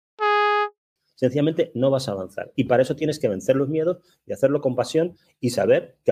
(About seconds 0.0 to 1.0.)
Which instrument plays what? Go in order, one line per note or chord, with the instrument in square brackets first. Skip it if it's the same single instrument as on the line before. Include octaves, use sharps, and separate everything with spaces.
[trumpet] G#4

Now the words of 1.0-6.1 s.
sencillamente no vas a avanzar. Y para eso tienes que vencer los miedos y hacerlo con pasión y saber que